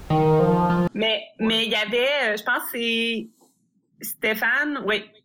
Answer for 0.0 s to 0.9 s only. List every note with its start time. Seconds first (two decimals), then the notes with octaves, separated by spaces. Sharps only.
0.10 D#3
0.40 F3
0.69 F3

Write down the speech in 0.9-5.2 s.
Mais mais il y avait euh, je pense que c'est Stéphane, oui,